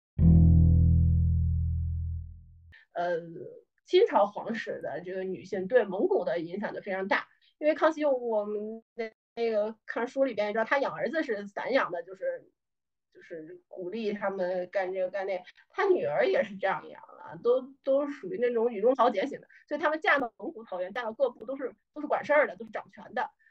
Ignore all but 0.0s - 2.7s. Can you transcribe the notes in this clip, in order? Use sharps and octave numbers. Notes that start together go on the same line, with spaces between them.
E1 E3